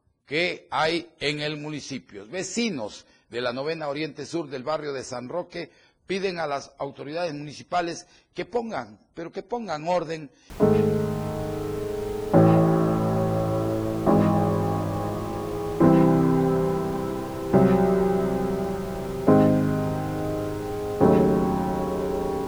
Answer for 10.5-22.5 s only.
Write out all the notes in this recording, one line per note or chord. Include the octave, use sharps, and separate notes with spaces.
G#2 D#3 A3
A1 A2 E3
G#1 G#2 E3 G#3
C2 C3 E3 C4 E4
C2 C3 F#3
G#2 D#3 G#3 C4
D#2 C#3 F#3 A3 D#4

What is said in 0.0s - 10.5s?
que hay en el municipio. Vecinos de la novena Oriente Sur del barrio de San Roque piden a las autoridades municipales que pongan, pero que pongan orden